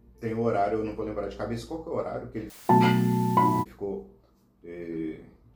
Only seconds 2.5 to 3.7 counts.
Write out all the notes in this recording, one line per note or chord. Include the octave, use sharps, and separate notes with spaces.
B2 F#3 A3 A5
B5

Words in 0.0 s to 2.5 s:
Tem o horário, eu não vou lembrar de cabeça qual é o horário que ele